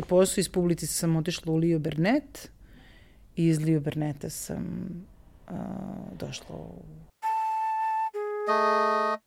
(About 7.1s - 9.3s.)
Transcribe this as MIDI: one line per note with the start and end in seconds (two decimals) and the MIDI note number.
7.23 8.07 81
8.14 9.08 68
8.48 9.14 57
8.48 9.14 75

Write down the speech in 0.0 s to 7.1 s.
posao, iz publici sam otišla u Lio Bernet i iz Lio Berneta sam a, došla u